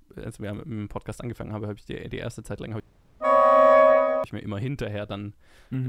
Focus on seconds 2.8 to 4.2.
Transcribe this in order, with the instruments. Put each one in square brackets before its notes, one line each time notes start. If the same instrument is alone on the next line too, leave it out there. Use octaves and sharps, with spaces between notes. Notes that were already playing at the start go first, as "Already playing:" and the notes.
[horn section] B3 C4 C#5 D#5